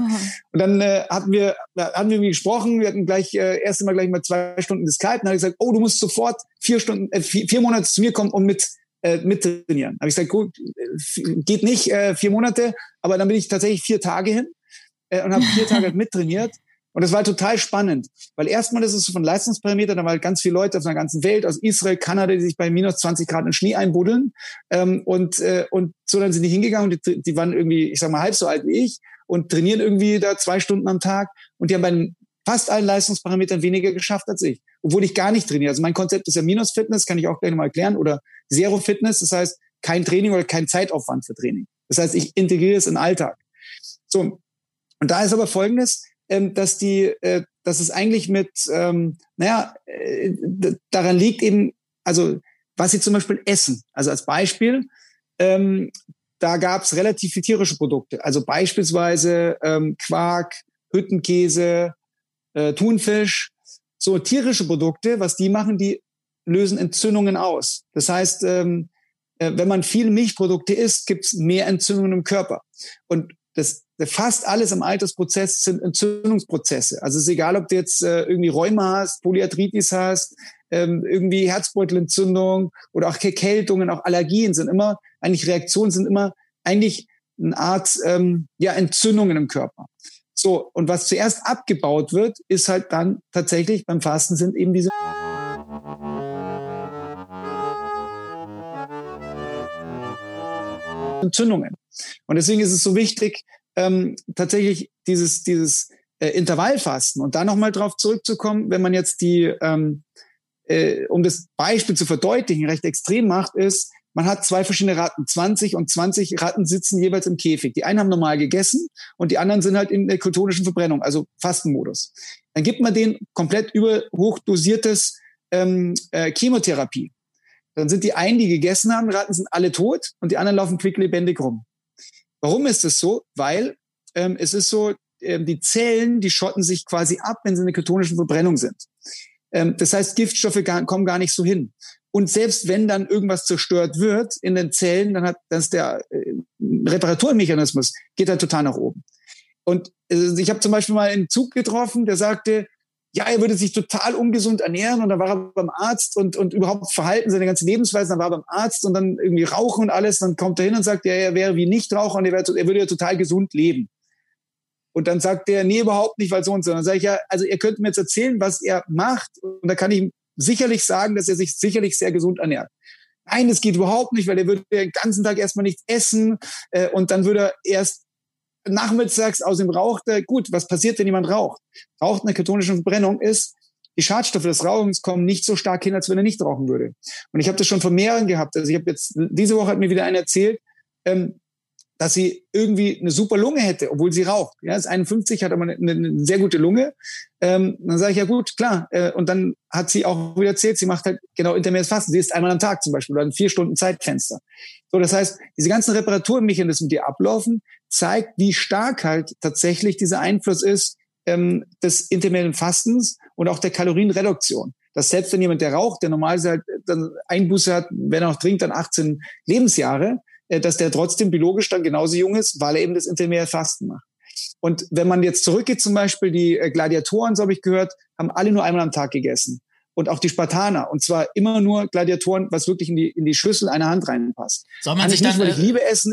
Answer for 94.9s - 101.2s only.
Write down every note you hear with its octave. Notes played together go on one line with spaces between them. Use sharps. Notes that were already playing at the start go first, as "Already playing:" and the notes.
Already playing: G#4
E2
E2
D3
D2
D2
D2
D2
C#3
F#2
C#3
F#2
D3
F#2
F#2
F#2
D3 G#4
D3
D2
D2
G#2
E3
G#2
E3
D3 C#4
D3 D4
D2 F#4
D3 E5
B2 D5
E2
E2
B2
G#2 D5
G#2
E3
G#2
E2
E2
C#3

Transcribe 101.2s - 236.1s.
Entzündungen. Und deswegen ist es so wichtig, ähm, tatsächlich dieses, dieses äh, Intervallfasten. Und da nochmal drauf zurückzukommen, wenn man jetzt die, ähm, äh, um das Beispiel zu verdeutlichen, recht extrem macht, ist, man hat zwei verschiedene Ratten, 20 und 20 Ratten sitzen jeweils im Käfig. Die einen haben normal gegessen und die anderen sind halt in der ketonischen Verbrennung, also Fastenmodus. Dann gibt man denen komplett über hochdosiertes ähm, äh, Chemotherapie. Dann sind die einen, die gegessen haben, Ratten sind alle tot und die anderen laufen quicklebendig rum. Warum ist das so? Weil ähm, es ist so, ähm, die Zellen, die schotten sich quasi ab, wenn sie in der ketonischen Verbrennung sind. Ähm, das heißt, Giftstoffe gar, kommen gar nicht so hin. Und selbst wenn dann irgendwas zerstört wird in den Zellen, dann hat das der äh, Reparaturmechanismus geht halt total nach oben. Und äh, ich habe zum Beispiel mal einen Zug getroffen, der sagte, ja, er würde sich total ungesund ernähren und dann war er beim Arzt und, und überhaupt verhalten, seine ganze Lebensweise, dann war er beim Arzt und dann irgendwie rauchen und alles, dann kommt er hin und sagt, ja, er wäre wie Nichtraucher und er, wäre, er würde ja total gesund leben. Und dann sagt der, nee, überhaupt nicht, weil so und so. Dann sage ich ja, also ihr könnt mir jetzt erzählen, was er macht. Und da kann ich sicherlich sagen, dass er sich sicherlich sehr gesund ernährt. Nein, das geht überhaupt nicht, weil er würde den ganzen Tag erstmal nichts essen äh, und dann würde er erst nachmittags aus dem Rauch, der, gut, was passiert, wenn jemand raucht? Raucht eine ketonische Verbrennung ist, die Schadstoffe des Rauchens kommen nicht so stark hin, als wenn er nicht rauchen würde. Und ich habe das schon von mehreren gehabt. Also ich habe jetzt, diese Woche hat mir wieder einer erzählt, ähm, dass sie irgendwie eine super Lunge hätte, obwohl sie raucht. Ja, ist 51, hat aber eine, eine sehr gute Lunge. Ähm, dann sage ich ja gut, klar. Äh, und dann hat sie auch wieder erzählt, sie macht halt genau intermittierendes Fasten. Sie isst einmal am Tag zum Beispiel oder ein vier Stunden Zeitfenster. So, das heißt, diese ganzen Reparaturmechanismen, die ablaufen, zeigt, wie stark halt tatsächlich dieser Einfluss ist ähm, des intermittierenden Fastens und auch der Kalorienreduktion. Dass selbst wenn jemand, der raucht, der normalerweise halt dann Einbuße hat, wenn er noch trinkt, dann 18 Lebensjahre, äh, dass der trotzdem biologisch dann genauso jung ist, weil er eben das intermediäre Fasten macht. Und wenn man jetzt zurückgeht, zum Beispiel die äh, Gladiatoren, so habe ich gehört, haben alle nur einmal am Tag gegessen. Und auch die Spartaner. Und zwar immer nur Gladiatoren, was wirklich in die, in die Schüssel einer Hand reinpasst. Soll man Kann sich ich nicht, weil ich liebe Essen.